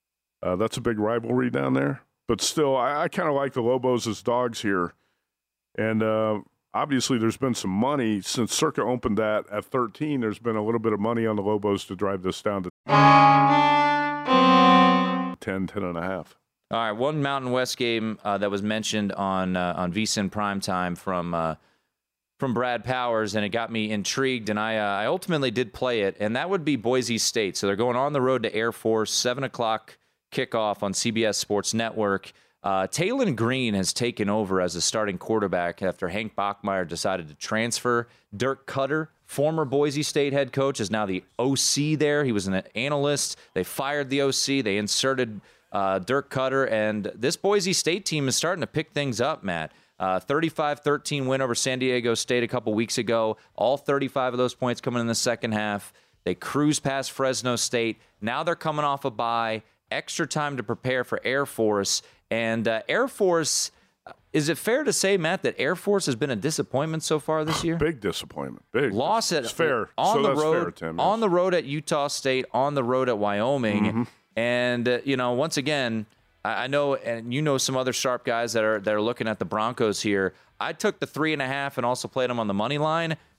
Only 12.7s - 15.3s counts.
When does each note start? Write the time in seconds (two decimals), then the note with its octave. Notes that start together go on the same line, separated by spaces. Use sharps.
12.87 D3 G#3 C#4
13.47 D4
14.26 F#3 B3 C4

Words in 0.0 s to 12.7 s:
Uh, that's a big rivalry down there. But still, I, I kind of like the Lobos as dogs here. And uh, obviously, there's been some money since Circa opened that at 13. There's been a little bit of money on the Lobos to drive this down to